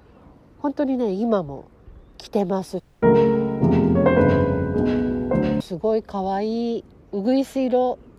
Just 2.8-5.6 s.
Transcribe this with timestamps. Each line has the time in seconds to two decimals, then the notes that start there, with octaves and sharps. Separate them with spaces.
3.02 C#2 C#3 F#3 A3 A#4
3.60 F1 E2 C3 F3 G#3
3.95 C#5
4.06 C5
4.16 G1 F2 C#3 F#3 B4
4.74 B1 B2 G#3
5.31 D2 D3 F#3 C5